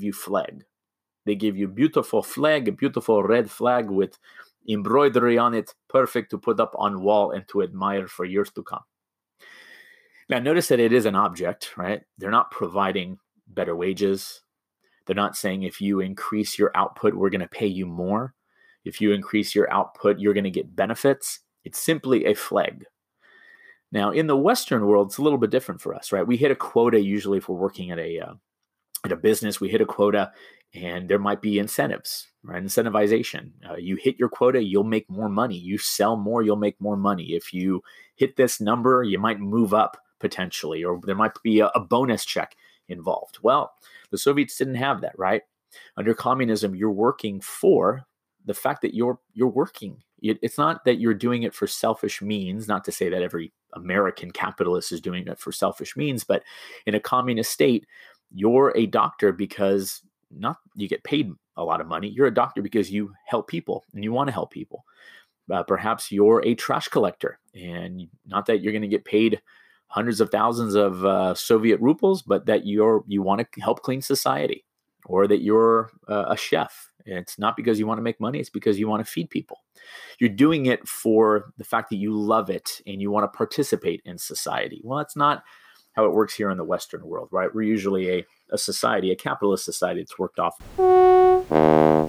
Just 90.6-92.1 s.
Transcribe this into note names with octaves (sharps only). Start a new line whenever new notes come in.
F#4
D#2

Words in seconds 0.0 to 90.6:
you flag. They give you beautiful flag, a beautiful red flag with embroidery on it, perfect to put up on wall and to admire for years to come. Now, notice that it is an object, right? They're not providing better wages. They're not saying if you increase your output, we're going to pay you more. If you increase your output, you're going to get benefits. It's simply a flag. Now, in the Western world, it's a little bit different for us, right? We hit a quota usually if we're working at a uh, at a business. We hit a quota, and there might be incentives, right? Incentivization. Uh, you hit your quota, you'll make more money. You sell more, you'll make more money. If you hit this number, you might move up potentially, or there might be a, a bonus check involved. Well, the Soviets didn't have that, right? Under communism, you're working for the fact that you're you're working. It, it's not that you're doing it for selfish means. Not to say that every American capitalist is doing it for selfish means, but in a communist state, you're a doctor because not you get paid a lot of money. You're a doctor because you help people and you want to help people. Uh, perhaps you're a trash collector, and not that you're going to get paid hundreds of thousands of uh, Soviet rubles, but that you're you want to help clean society, or that you're uh, a chef. It's not because you want to make money; it's because you want to feed people. You're doing it for the fact that you love it and you want to participate in society. Well, that's not how it works here in the Western world, right? We're usually a, a society, a capitalist society that's worked off